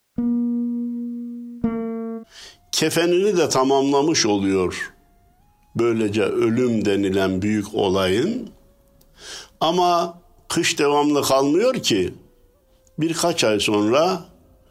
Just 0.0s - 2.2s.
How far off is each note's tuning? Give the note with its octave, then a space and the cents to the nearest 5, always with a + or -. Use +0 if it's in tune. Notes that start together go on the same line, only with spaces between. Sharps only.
A#3 +40
A#3 -45